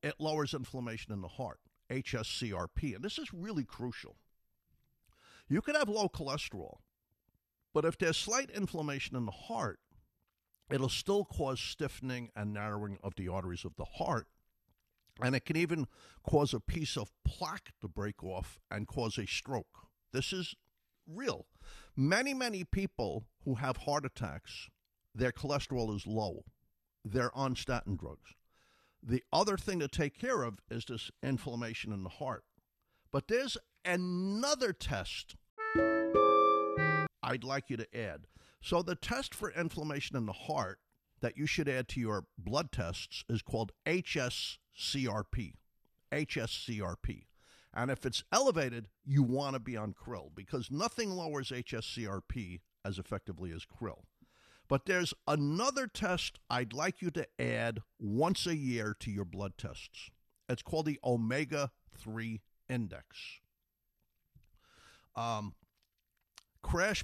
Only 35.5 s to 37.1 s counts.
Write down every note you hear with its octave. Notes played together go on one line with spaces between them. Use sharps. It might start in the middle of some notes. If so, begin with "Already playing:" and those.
A4
E4 C#5
G#4 C5 D6
D#3 G4